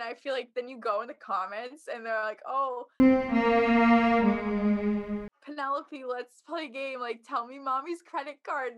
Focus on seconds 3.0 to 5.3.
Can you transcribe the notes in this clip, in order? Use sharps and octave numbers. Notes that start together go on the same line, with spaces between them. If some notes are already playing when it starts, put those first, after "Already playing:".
Already playing: C4
A#3
G#3